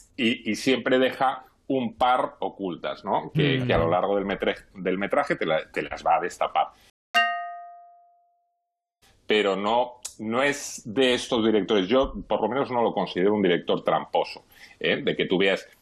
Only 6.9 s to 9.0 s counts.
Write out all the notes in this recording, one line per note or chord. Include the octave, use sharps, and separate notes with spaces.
F5 D#6 G6 A#6 F7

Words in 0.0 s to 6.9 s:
y, y siempre deja un par ocultas, ¿no? Que, mm. a lo largo del metraje, del metraje te, te, las va a destapar.